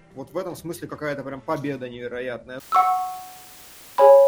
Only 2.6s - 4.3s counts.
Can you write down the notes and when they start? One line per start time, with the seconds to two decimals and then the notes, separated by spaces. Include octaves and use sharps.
2.72 F#5 C#6 E6
3.98 G#4 C#5 G#5 B5